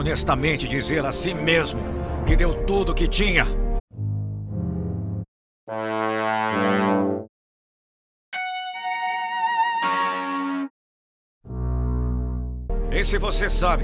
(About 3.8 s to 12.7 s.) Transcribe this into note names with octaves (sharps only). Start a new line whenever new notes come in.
G#1
E2 G#2 C3 F3
A2
G2
F#5
A#5
C#4 A#4
B1